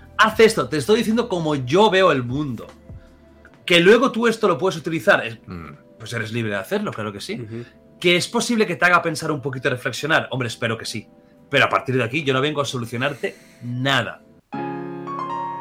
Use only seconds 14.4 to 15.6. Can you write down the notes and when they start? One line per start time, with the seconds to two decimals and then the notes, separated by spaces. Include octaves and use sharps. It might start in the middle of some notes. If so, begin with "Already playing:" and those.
14.53 C#3 F3 G#5
15.07 C#6
15.19 C6
15.30 A#5